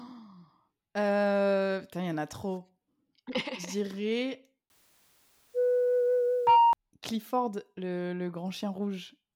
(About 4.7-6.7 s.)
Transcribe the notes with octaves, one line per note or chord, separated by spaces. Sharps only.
B4
A#5